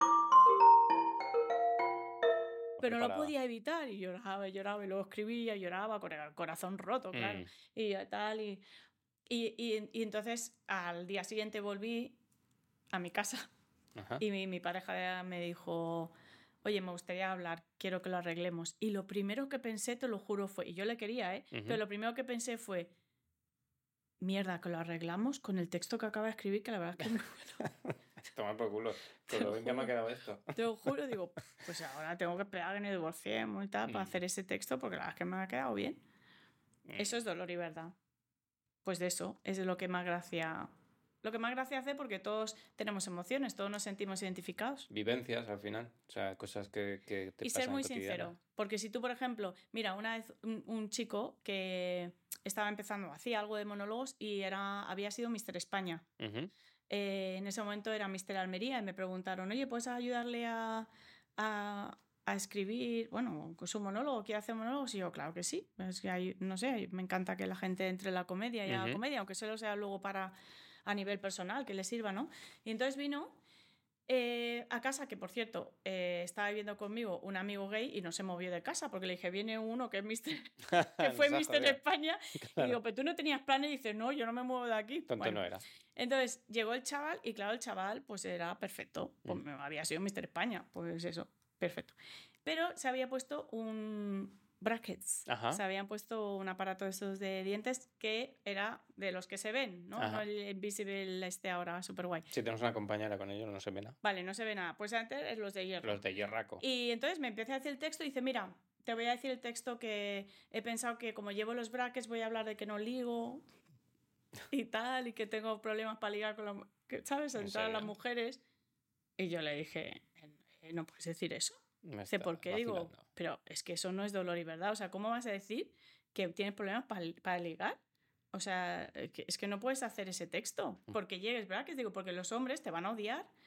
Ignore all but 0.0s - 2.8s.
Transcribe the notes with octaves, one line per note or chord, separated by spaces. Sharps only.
E4 D6
C6
G4 A#4
A#5
E4 A5
G5
A#4
F5
F4 G5
A#4 E5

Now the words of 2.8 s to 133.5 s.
pero no lo podía evitar y lloraba y lloraba y luego escribía y lloraba con el corazón roto, claro Mm, y tal. Y, y, y- y entonces al día siguiente volví a mi casa ajá. y mi, mi pareja me dijo, oye, me gustaría hablar, quiero que lo arreglemos. Y lo primero que pensé, te lo juro, fue, y yo le quería, ¿eh? Ujú. Pero lo primero que pensé fue, mierda, que lo arreglamos con el texto que acaba de escribir, que la verdad es que me- Toma por culo. Con lo bien que me ha quedado esto. te lo juro, digo, pues ahora tengo que esperar que me divorciemos y tal para Mm. hacer ese texto porque la verdad es que me ha quedado bien. Mm. Eso es dolor y verdad. Pues de eso es lo que más gracia. Lo que más gracia hace porque todos tenemos emociones, todos nos sentimos identificados. Vivencias al final. O sea, cosas que, que te y ser muy sincero. Porque si tú, por ejemplo, mira, una vez un, un chico que estaba empezando, hacía algo de monólogos y era, había sido Mister España. Ujú. Eh, en ese momento era Mister Almería y me preguntaron, oye, ¿puedes ayudarle a, a, a escribir, bueno, con su monólogo? ¿Quiere hacer monólogos? Y yo, claro que sí. Es que hay, no sé, me encanta que la gente entre en la comedia y haga Ujú. comedia, aunque solo sea luego para a nivel personal, que le sirva, ¿no? Y entonces vino eh, a casa, que por cierto, eh, estaba viviendo conmigo un amigo gay y no se movió de casa porque le dije, viene uno que es Mister, que Nos fue Mister. España. Claro. Y digo, pero tú no tenías planes y dice, no, yo no me muevo de aquí. Tonto Bueno, no era. entonces llegó el chaval y claro, el chaval pues era perfecto. Pues Mm. había sido Mr. España, pues eso, perfecto. Pero se había puesto un brackets. Ajá. Se habían puesto un aparato de estos de dientes que era de los que se ven, ¿no? No el Invisible este ahora, súper guay. Si tenemos una compañera con ellos, no se ve nada. Vale, no se ve nada. Pues antes es los de hierro. Los de hierraco. Y entonces me empieza a decir el texto y dice, mira, te voy a decir el texto que he pensado que como llevo los brackets voy a hablar de que no ligo y tal, y que tengo problemas para ligar con las... ¿Sabes? ¿En Entrar a las mujeres. Y yo le dije, "Eh, no puedes decir eso. Me está ¿por qué? Digo, pero es que eso no es dolor y verdad. O sea, ¿cómo vas a decir que tienes problemas para, para ligar? O sea, eh, es que no puedes hacer ese texto Mm. porque llegues, ¿verdad? Que digo, porque los hombres te van a odiar